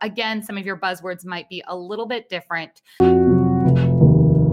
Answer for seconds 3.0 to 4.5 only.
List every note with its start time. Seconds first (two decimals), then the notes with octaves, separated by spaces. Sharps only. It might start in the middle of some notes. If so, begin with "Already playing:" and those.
Already playing: F2 F#4
3.27 C3 F#3
3.64 F1
4.01 D#2 D#3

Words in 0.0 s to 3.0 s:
Again, some of your buzzwords might be a little bit different